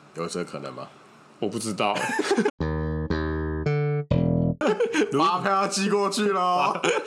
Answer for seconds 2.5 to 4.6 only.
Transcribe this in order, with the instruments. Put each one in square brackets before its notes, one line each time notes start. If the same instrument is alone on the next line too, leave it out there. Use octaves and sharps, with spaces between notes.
[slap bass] D#2
D#2
D3
E1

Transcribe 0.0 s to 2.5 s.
有这可能吗？我不知道，